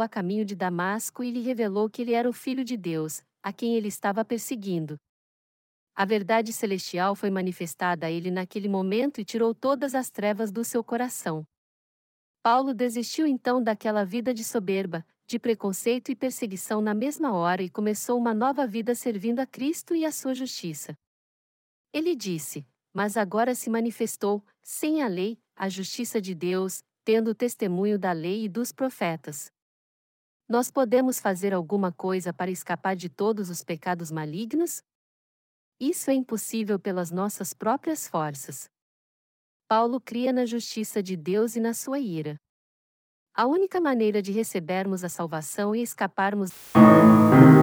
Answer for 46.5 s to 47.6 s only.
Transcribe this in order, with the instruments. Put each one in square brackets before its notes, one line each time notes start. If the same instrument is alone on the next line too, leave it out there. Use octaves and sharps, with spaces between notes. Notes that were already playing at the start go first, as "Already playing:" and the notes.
[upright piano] A2 E3 D#4
C3 D#3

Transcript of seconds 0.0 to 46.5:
a caminho de Damasco e lhe revelou que ele era o Filho de Deus, a quem ele estava perseguindo. A verdade celestial foi manifestada a ele naquele momento e tirou todas as trevas do seu coração. Paulo desistiu então daquela vida de soberba, de preconceito e perseguição na mesma hora e começou uma nova vida servindo a Cristo e a sua justiça. Ele disse: Mas agora se manifestou, sem a lei, a justiça de Deus, tendo o testemunho da lei e dos profetas. Nós podemos fazer alguma coisa para escapar de todos os pecados malignos? Isso é impossível pelas nossas próprias forças. Paulo cria na justiça de Deus e na sua ira. A única maneira de recebermos a salvação e escaparmos